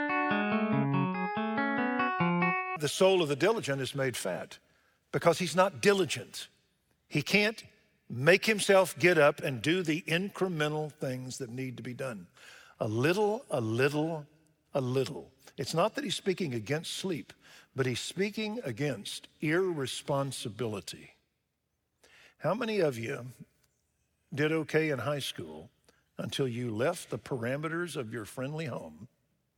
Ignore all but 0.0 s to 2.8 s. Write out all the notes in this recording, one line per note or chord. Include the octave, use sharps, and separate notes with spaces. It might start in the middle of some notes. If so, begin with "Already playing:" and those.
Already playing: D4
F#4
G#3
A3
C#3
F#3
G#4
A3
C#4
B3
F#4
F3
F#4